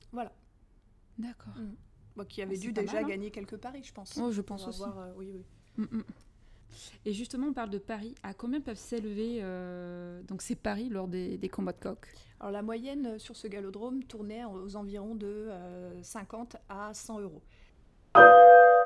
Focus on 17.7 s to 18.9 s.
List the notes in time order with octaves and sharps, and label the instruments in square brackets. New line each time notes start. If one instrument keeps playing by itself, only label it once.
[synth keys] B4 D5 F5 [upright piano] D#6 G6